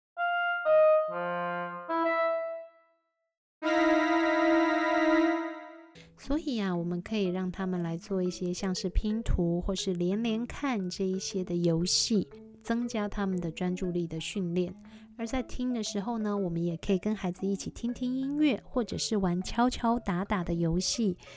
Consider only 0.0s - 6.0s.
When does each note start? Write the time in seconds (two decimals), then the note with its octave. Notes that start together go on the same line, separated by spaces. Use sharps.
0.18 F5
0.66 D#5
1.11 F3
1.89 E4
2.05 E5
3.62 D#4 E4 F5 A#6 B6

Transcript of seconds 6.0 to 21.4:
所以呀、啊，我们可以让他们来做一些像是拼图或是连连看这一些的游戏，增加他们的专注力的训练。而在听的时候呢，我们也可以跟孩子一起听听音乐，或者是玩敲敲打打的游戏，